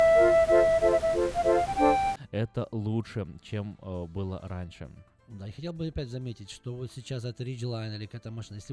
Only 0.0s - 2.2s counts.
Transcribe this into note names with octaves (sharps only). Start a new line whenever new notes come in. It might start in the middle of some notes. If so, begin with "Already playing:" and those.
Already playing: E5
F4 A#4
F4 A4 C5 E5
F4 A4 C5 E5
E5
E5
F4 A4 C5
F5
F4 A4 C5 E5
F5
G5
D4 A4 C5 G5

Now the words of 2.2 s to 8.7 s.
это лучше, чем э, было раньше. Да, и хотел бы опять заметить, что вот сейчас это Ridgeline или какая-то машина, если